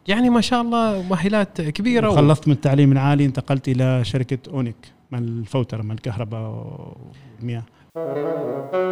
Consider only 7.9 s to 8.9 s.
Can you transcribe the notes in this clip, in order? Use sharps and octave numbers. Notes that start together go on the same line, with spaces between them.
E3
C#3
D3
E3
D3
B2
C#3
F#3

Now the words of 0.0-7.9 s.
يعني ما شاء الله مؤهلات كبيرة و... خلصت من التعليم العالي انتقلت إلى شركة أونيك مال الفوتره مال الكهرباء والمياه.